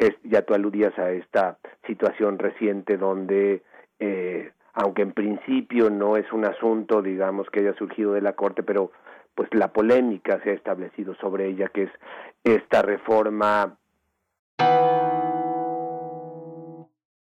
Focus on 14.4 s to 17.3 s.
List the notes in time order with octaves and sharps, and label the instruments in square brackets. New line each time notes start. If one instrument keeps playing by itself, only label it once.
[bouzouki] D#3 E3 B3 B4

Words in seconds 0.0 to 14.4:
ya tú aludías a esta situación reciente donde, eh, aunque en principio no es un asunto, digamos, que haya surgido de la Corte, pero pues la polémica se ha establecido sobre ella, que es esta reforma